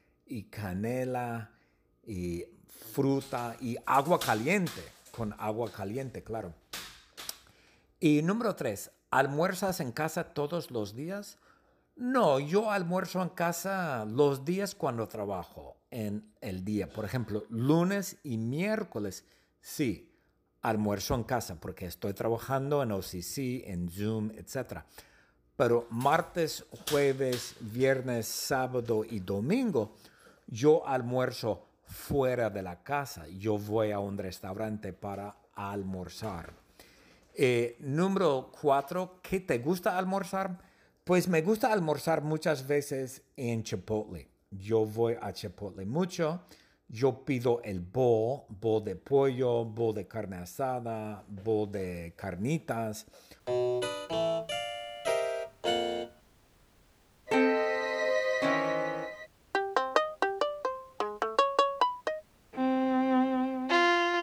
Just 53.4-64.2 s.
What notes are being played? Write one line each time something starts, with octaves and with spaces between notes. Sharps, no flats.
B2
D4 B4 D#6
E3 A3
D5 F5
G4 A#4 C5 D#5 E5
F2 A#3 F4 F#5
C4 A4 C5 D#5 B6
D#3 E3 C#4
G4
C4
D#5
G4
D5
C5
G#3
A3
C#5
C#5
B5
D#5
C4
F4